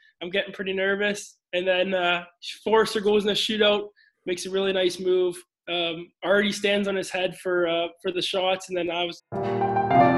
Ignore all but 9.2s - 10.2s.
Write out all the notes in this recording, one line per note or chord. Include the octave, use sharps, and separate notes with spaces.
A#2 G3
G5
G5
C3 F3 F5
D5